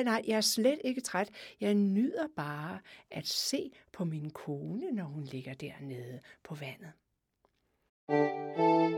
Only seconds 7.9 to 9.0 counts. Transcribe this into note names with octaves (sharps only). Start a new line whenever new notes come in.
D3 G4
E3 A4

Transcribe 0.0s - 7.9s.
nej, jeg er slet ikke træt. Jeg nyder bare at se på min kone, når hun ligger dernede på vandet.